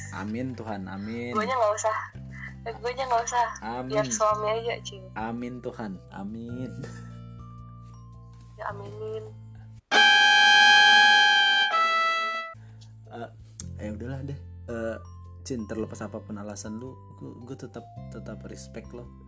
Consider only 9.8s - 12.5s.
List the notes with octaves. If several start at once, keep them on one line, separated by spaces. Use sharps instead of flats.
G5 G#5
E5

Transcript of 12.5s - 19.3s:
Uh, eh udahlah deh. Uh, Cin terlepas apa pun alasan lu gue tetap tetap respect lo